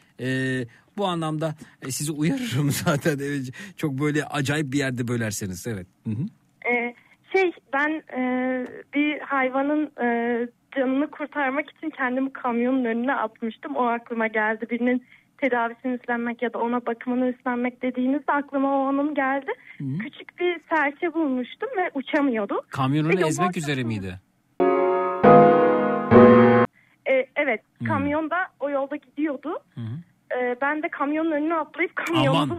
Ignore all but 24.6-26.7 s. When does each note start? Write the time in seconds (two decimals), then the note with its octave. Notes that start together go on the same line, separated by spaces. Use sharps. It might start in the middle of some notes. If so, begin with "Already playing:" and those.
Already playing: F#3 C#4 F4 G#4 C#5
25.23 D#3 G#3 B3 F4 G#4
26.11 A#2 G#3 B3 F#4